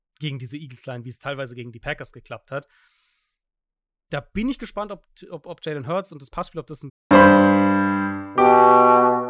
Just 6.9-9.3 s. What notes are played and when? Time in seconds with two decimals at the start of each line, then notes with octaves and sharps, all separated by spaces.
7.11 G2 C5 B5
8.38 B2 G4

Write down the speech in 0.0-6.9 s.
gegen diese Eagles-Line, wie es teilweise gegen die Packers geklappt hat da bin ich gespannt, ob, ob, ob Jalen Hurts und das Passspiel, ob das ein